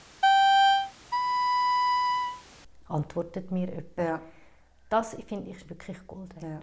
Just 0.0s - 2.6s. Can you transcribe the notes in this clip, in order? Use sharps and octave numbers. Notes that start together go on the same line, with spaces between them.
G5
B5